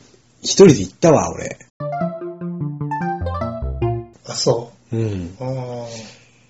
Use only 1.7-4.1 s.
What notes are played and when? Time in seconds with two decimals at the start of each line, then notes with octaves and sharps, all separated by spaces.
1.80 D3 D5
1.92 F5
2.00 F3 E5
2.21 F3
2.41 F3
2.61 D3
2.81 D3
2.91 A5
3.01 F3 G5
3.21 F2
3.26 C5
3.34 D5
3.41 A#2 E5
3.62 C2
3.82 A#2 F4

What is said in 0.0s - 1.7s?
一人で行ったわ、俺。